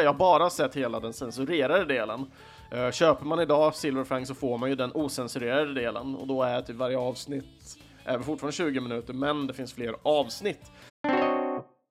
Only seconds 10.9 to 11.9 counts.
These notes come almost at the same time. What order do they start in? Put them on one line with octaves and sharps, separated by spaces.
D4 C4 F#4 C#5 D#5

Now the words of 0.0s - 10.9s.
Jag har bara sett hela den censurerade delen. Eh, köper man idag Silverfang så får man ju den osensurerade delen och då är typ varje avsnitt är fortfarande 20 minuter, men det finns fler avsnitt.